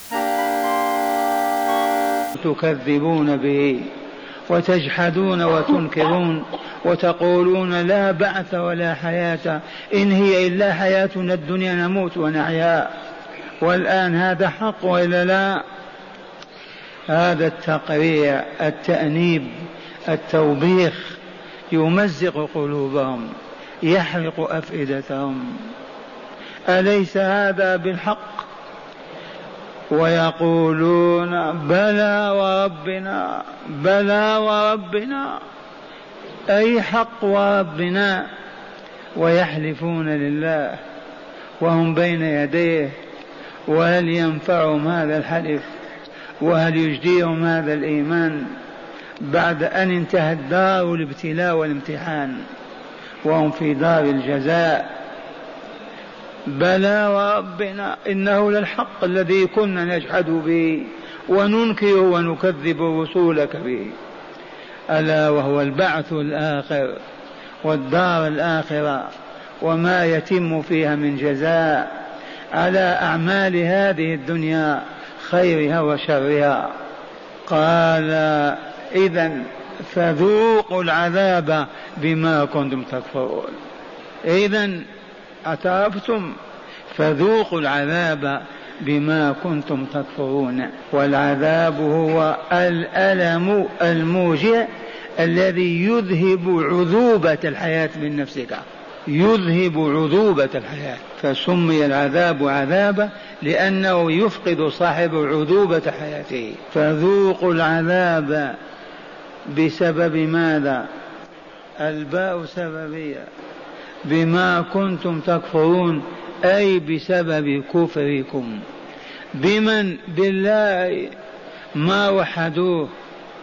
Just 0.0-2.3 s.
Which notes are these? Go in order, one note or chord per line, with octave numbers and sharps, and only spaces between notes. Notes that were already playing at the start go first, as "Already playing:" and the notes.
A#3 D4 G4 A#5
B5
C6
C#6